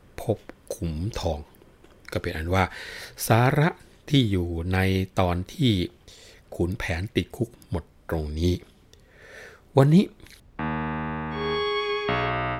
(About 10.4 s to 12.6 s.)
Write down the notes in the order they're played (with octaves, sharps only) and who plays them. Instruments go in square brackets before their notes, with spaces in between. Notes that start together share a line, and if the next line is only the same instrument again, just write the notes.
[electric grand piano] D#2
[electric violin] G#4 C#6
[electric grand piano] B1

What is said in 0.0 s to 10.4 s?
พบขุมทองก็เป็นอันว่าสาระที่อยู่ในตอนที่ขุนแผนติดคุกหมดตรงนี้วันนี้